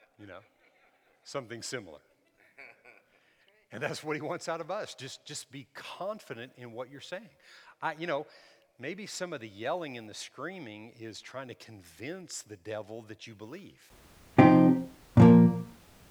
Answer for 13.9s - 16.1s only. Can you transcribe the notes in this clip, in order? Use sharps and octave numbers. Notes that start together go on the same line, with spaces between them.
C3 F3 C4 D#4 G4
A#2 F3 A#3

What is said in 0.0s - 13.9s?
you know, something similar. And that's what he wants out of us. Just, just be confident in what you're saying. I, you know, maybe some of the yelling and the screaming is trying to convince the devil that you believe.